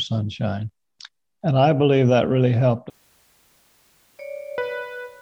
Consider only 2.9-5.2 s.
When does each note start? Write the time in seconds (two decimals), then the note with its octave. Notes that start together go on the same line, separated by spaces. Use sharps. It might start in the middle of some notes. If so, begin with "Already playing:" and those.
4.19 C#5 D5
4.58 B4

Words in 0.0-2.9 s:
sunshine. And I believe that really helped